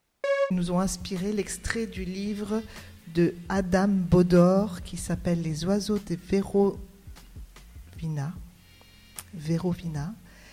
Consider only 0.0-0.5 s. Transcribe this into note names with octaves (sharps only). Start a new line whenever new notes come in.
C#5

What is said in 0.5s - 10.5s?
nous ont inspirés, l'extrait du livre de Adam Baudor qui s'appelle Les oiseaux de Vérovina. Vérovina